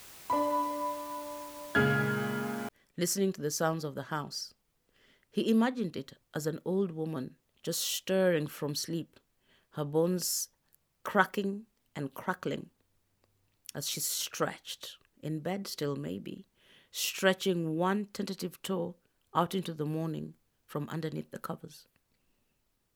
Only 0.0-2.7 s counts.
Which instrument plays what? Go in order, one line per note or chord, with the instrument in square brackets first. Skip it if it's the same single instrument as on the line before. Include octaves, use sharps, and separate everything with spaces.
[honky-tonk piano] D4 B5
A#2 C#3 G#3 F6 G#6